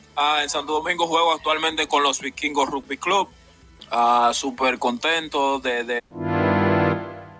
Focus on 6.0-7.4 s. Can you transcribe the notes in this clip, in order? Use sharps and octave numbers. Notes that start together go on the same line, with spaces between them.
G2 D#3 B3 D4 E4 F4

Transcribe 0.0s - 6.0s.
Ah, en Santo Domingo juego actualmente con los Vikingos Rugby Club. Uh, Súper contento de,